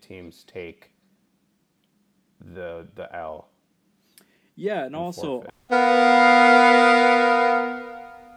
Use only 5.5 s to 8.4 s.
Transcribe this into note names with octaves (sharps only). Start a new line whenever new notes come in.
B3 A#4 F5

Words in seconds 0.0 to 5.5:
teams take the the L. Yeah, and also, forfeit.